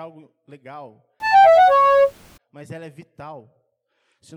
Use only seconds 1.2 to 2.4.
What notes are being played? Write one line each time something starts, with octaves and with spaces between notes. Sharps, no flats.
A5
G5
E5
F#5
C#5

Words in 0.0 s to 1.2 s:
algo legal,